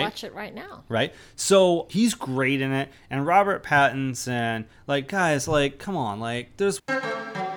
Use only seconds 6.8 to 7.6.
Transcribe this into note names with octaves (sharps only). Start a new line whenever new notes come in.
C4
A3
F#3